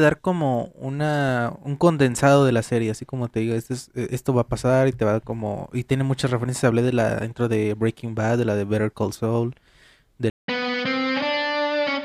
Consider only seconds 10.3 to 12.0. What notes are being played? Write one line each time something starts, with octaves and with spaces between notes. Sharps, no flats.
B3
C4
C#4
D4
C#4